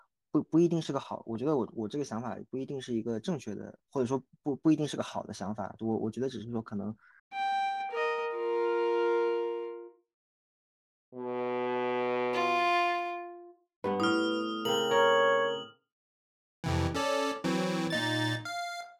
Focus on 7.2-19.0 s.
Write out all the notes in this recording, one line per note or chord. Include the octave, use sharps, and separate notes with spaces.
G5
A#4 D#5
F4 A#4
B2
F4
G2 B3 B4 F#5
A2 D#6 F6
C#3 C4 A#4 F#7
A#4 C#5
F2 C3 E3
C#4 A4 D5
E3 F#3 C4
A#2 D#4 A6
F5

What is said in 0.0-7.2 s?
不不一定是个好，我觉得我我这个想法不一定是一个正确的，或者说不不一定是个好的想法。我我觉得只是说可能